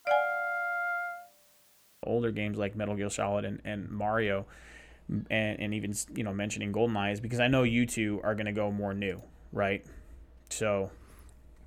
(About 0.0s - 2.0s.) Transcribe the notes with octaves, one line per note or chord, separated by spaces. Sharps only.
D5 F5 F#5 G#5